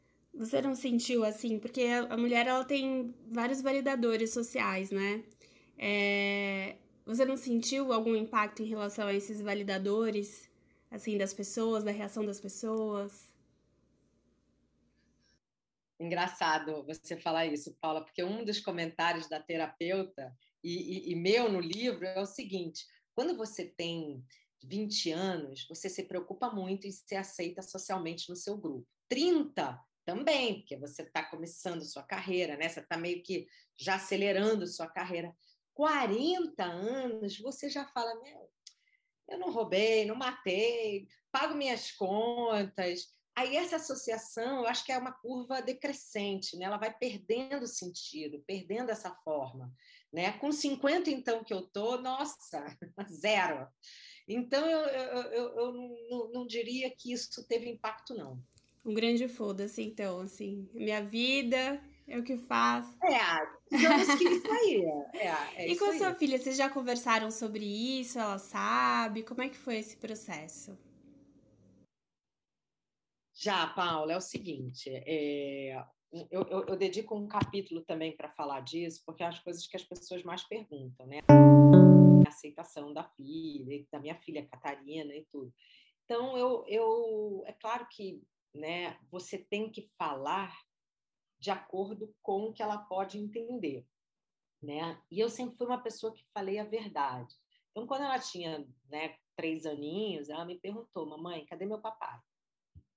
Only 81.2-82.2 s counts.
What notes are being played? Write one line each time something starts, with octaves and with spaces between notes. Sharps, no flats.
C#3 D4
F#3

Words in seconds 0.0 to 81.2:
Você não sentiu assim? Porque a mulher ela tem vários validadores sociais, né? É... Você não sentiu algum impacto em relação a esses validadores? assim, das pessoas, da reação das pessoas? Engraçado você falar isso, Paula, porque um dos comentários da terapeuta e, e, e meu no livro é o seguinte: quando você tem 20 anos, você se preocupa muito em ser aceita socialmente no seu grupo. 30 também, porque você está começando sua carreira, né? Você está meio que já acelerando sua carreira. 40 anos, você já fala, meu, eu não roubei, não matei, pago minhas contas. Aí essa associação, eu acho que é uma curva decrescente, né? Ela vai perdendo sentido, perdendo essa forma, né? Com 50 então que eu tô, nossa, zero. Então eu, eu, eu, eu não, não diria que isso teve impacto não. Um grande foda-se então, assim, minha vida, é o que faz. É, digamos que isso aí. É, é e com a sua filha, vocês já conversaram sobre isso? Ela sabe? Como é que foi esse processo? Já, Paula, é o seguinte, é, eu, eu, eu, dedico um capítulo também para falar disso, porque é as coisas que as pessoas mais perguntam, né?